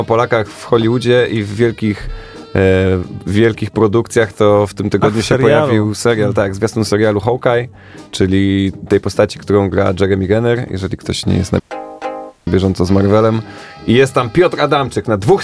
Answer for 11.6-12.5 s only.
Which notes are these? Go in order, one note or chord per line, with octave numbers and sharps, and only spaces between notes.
D#3 G#3 C4
D#3 G#3 C4